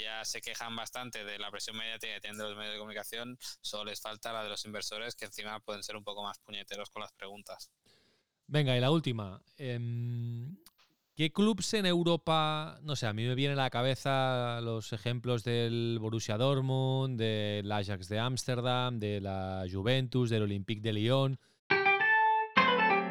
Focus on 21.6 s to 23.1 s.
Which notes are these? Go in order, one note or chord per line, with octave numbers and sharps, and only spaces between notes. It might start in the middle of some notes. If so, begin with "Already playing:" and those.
G4 G5
G4 G5
A4 A5
F#3 A3 C4 C5 C6
B4 B5
A4 A5
G4 G5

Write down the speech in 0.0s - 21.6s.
ya se quejan bastante de la presión mediática que tienen de los medios de comunicación, solo les falta la de los inversores que encima pueden ser un poco más puñeteros con las preguntas. Venga, y la última. Em, ¿Qué clubs en Europa, no sé, a mí me viene a la cabeza los ejemplos del Borussia Dortmund, del Ajax de Ámsterdam, de la Juventus, del Olympique de Lyon,